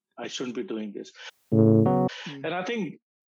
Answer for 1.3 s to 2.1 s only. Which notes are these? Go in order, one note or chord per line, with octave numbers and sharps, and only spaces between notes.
A2 C#3
F#3 B3 F#4